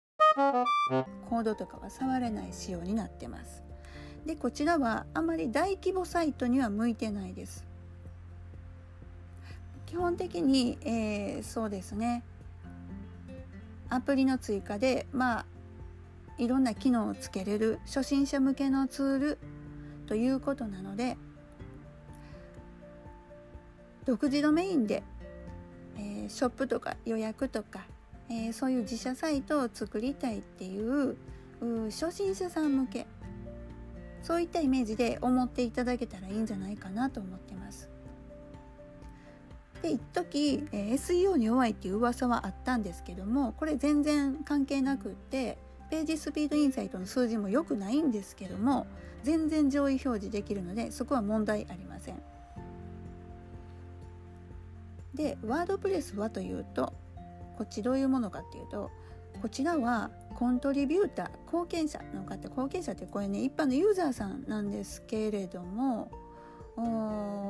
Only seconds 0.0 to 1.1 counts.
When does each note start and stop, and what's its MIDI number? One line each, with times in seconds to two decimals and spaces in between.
0.20 0.31 75
0.37 0.50 61
0.53 0.63 59
0.65 0.86 86
0.90 1.00 48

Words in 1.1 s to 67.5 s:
コードとかは触れない仕様になってます。でこちらはあまり大規模サイトには向いてないです。基本的に、えー、そうですね。アプリの追加でまあいろんな機能をつけれる初心者向けのツールということなので独自ドメインで、えー、ショップとか予約とか、えー、そういう自社サイトを作りたいっていう初心者さん向けそういったイメージで思っていただけたらいいんじゃないかなと思ってます。で一時、えー、SEO に弱いっていう噂はあったんですけどもこれ全然関係なくって ページスピードインサイトの数字も良くないんですけども全然上位表示できるのでそこは問題ありません。でワードプレスはというとこっちどういうものかっていうとこちらはコントリビューター貢献者の方。貢献者ってこれね一般のユーザーさんなんですけれどもこ